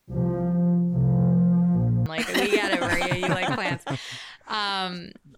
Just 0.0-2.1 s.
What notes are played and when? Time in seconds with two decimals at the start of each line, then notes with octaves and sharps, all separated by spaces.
0.13 C2 C3 F3
0.94 C2 C3 F3
1.74 A#1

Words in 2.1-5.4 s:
Like, we get it, Maria, you like plants. Um,